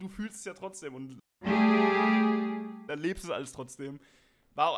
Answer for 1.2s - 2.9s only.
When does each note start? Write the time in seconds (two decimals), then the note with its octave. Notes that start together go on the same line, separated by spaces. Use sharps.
1.43 G3 A3 G4 G#4